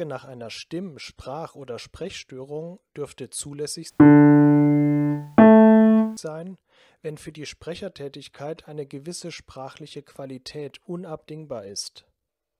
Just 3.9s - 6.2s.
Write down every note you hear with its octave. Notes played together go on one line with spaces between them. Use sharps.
D3
A3